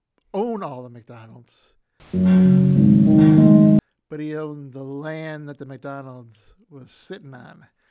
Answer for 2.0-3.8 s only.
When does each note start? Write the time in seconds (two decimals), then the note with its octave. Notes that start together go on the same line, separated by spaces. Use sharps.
2.13 F#2
2.44 C#3
2.76 G#1
3.06 D#3
3.37 G#3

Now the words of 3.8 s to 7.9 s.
but he owned the land that the McDonald's was sitting on,